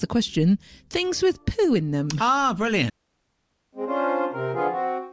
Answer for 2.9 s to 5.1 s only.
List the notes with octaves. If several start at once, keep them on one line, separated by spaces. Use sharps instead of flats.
G#3 C4
C#4 D4 F4 C5
C3 C4 A#4
D3 F3 B3 F4 G#4
C4 F#4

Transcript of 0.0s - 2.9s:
the question things with poo in them. Ah, brilliant.